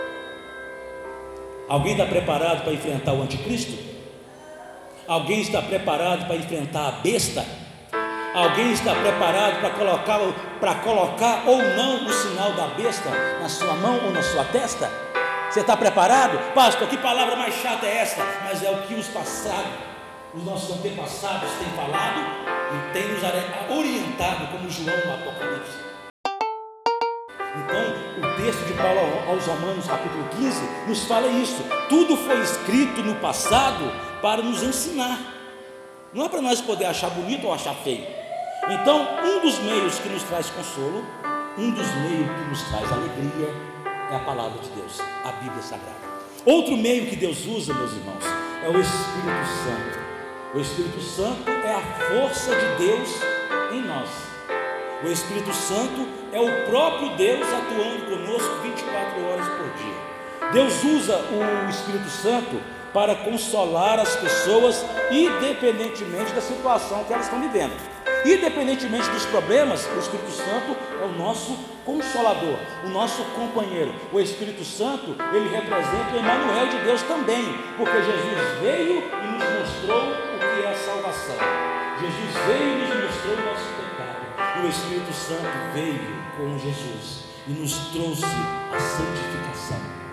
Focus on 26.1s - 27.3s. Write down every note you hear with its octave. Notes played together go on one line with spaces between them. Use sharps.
G4
A4
A#4
A#4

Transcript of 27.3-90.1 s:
Então, o texto de Paulo aos Romanos, capítulo 15, nos fala isso. Tudo foi escrito no passado para nos ensinar. Não é para nós poder achar bonito ou achar feio. Então, um dos meios que nos traz consolo, um dos meios que nos traz alegria, é a palavra de Deus, a Bíblia Sagrada. Outro meio que Deus usa, meus irmãos, é o Espírito Santo. O Espírito Santo é a força de Deus em nós. O Espírito Santo é o próprio Deus atuando conosco 24 horas por dia. Deus usa o Espírito Santo para consolar as pessoas, independentemente da situação que elas estão vivendo. Independentemente dos problemas, o Espírito Santo é o nosso consolador, o nosso companheiro. O Espírito Santo, ele representa o Emmanuel de Deus também, porque Jesus veio e nos mostrou o que é a salvação. Jesus veio e nos mostrou o nosso pecado. E o Espírito Santo veio com Jesus e nos trouxe a santificação,